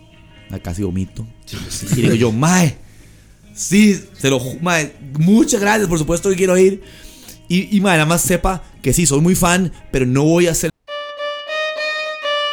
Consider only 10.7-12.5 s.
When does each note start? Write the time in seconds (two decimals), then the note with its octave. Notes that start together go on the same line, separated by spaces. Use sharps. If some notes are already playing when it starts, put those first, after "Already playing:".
10.89 D5
11.19 D5
11.48 D#5
11.78 D#5
12.23 D5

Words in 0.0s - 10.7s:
ah, casi vomito. Y digo yo, mae, sí, se lo, mae, muchas gracias, por supuesto que quiero ir. Y, y nada más sepa que sí, soy muy fan, pero no voy a ser